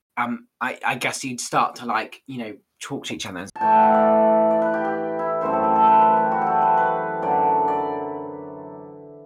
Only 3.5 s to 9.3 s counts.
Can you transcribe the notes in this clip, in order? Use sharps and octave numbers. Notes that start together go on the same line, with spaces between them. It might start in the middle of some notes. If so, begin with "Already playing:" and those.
A5
A2 E3 A3 G5
F#5
E5
D5
D5
B4
G4
G4
E4
F#2 E3 A3 C4 C5
A4
G4
A4
B4
B4
G4
F#4
G4 A4
B4
B4
F#2 D3 F#3 D5
D5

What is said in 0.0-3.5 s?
um, I I guess you'd start to like you know talk to each other and